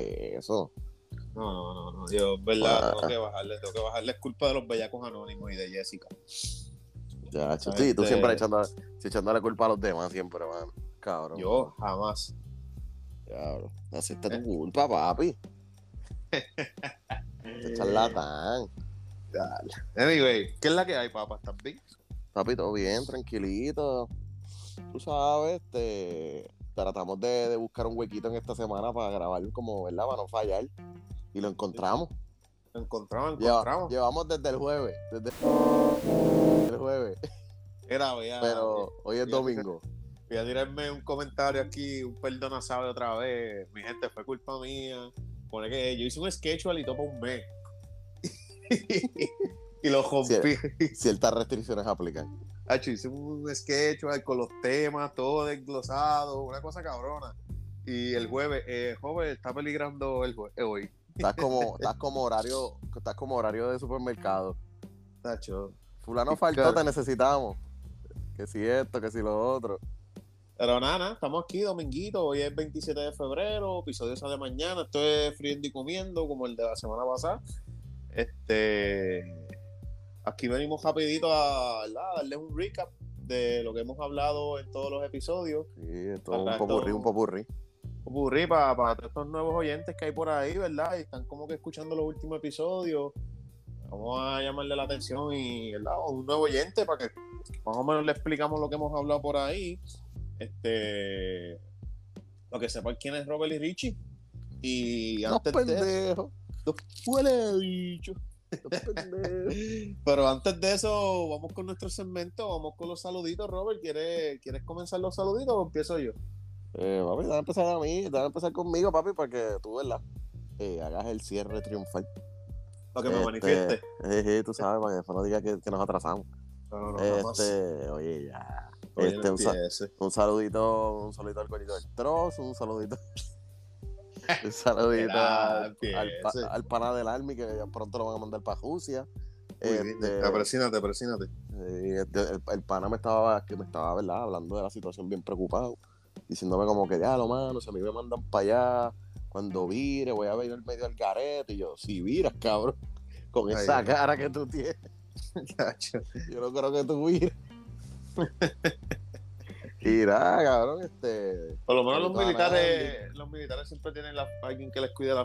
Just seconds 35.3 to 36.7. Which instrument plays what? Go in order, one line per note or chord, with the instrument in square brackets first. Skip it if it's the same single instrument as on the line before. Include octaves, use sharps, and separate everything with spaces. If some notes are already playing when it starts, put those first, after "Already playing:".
[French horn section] D3 A#3 B3 D4 D#4 C5
E2 C3 D#3 E3 A3 D#4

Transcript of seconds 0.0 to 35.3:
eso. No, no, no, no. Yo, en verdad, Ah. tengo que bajarle. Tengo que bajarle. Es culpa de los bellacos anónimos y de Jessica. Ya, sí, tú gente- siempre echando, echándole culpa a los demás, siempre, man. Cabrón. Yo, jamás. Cabrón. Acepta tu culpa, papi. Este charlatán. Dale. Anyway, ¿qué es la que hay, papá? ¿Estás bien? Papi, todo bien, tranquilito. Tú sabes, este, tratamos de, de buscar un huequito en esta semana para grabar como, ¿verdad? Para no fallar. Y lo encontramos. Lo encontramos, lo Lleva- encontramos. llevamos desde el jueves, desde